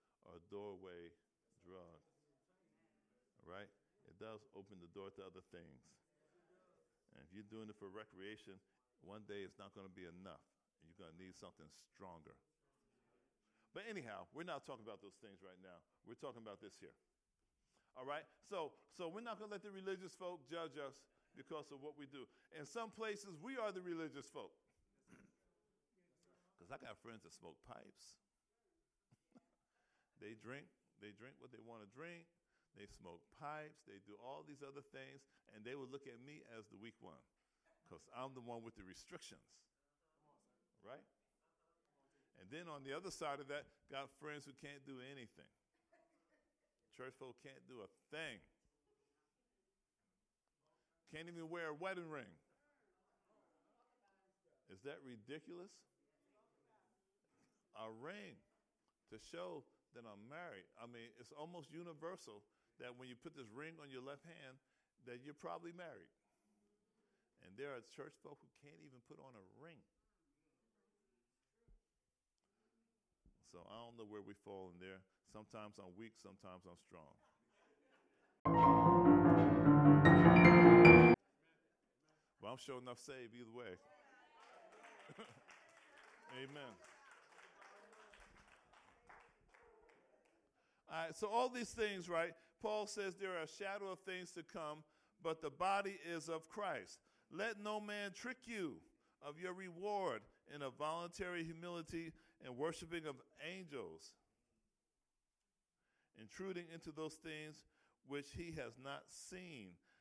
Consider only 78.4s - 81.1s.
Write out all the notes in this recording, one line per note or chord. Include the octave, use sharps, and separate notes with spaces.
A1 C6
A#5
A1 C6
F3
G2
A1
A1
D3
G2
A#1 A#6
A#1
D7
F3 C7
A#2
E2 D7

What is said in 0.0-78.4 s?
a doorway drug. Right? It does open the door to other things. And if you're doing it for recreation, one day it's not going to be enough you're going to need something stronger. But anyhow, we're not talking about those things right now. We're talking about this here. All right? So, so we're not going to let the religious folk judge us because of what we do. In some places, we are the religious folk. Because I got friends that smoke pipes. they drink, they drink what they want to drink. They smoke pipes. They do all these other things. And they will look at me as the weak one because I'm the one with the restrictions right? And then on the other side of that, got friends who can't do anything. Church folk can't do a thing. Can't even wear a wedding ring. Is that ridiculous? A ring to show that I'm married. I mean, it's almost universal that when you put this ring on your left hand, that you're probably married. And there are church folk who can't even put on a ring. So I don't know where we fall in there. Sometimes I'm weak, sometimes I'm strong.